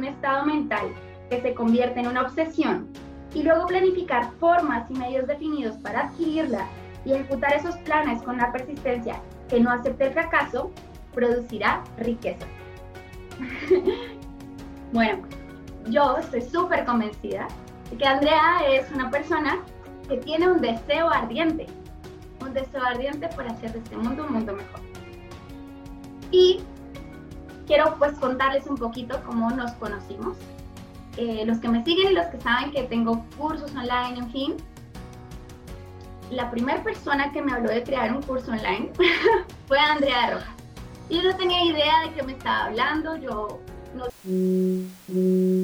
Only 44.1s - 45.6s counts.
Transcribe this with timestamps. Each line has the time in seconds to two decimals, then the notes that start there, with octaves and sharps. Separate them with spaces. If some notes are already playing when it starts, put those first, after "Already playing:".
44.26 F#3
45.09 F#3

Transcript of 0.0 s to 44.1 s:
estado mental que se convierte en una obsesión y luego planificar formas y medios definidos para adquirirla y ejecutar esos planes con la persistencia que no acepte el fracaso, producirá riqueza. bueno, yo estoy súper convencida de que Andrea es una persona que tiene un deseo ardiente, un deseo ardiente por hacer de este mundo un mundo mejor. Y quiero pues contarles un poquito cómo nos conocimos. Eh, los que me siguen y los que saben que tengo cursos online, en fin, la primera persona que me habló de crear un curso online fue Andrea Rojas. Yo no tenía idea de qué me estaba hablando, yo no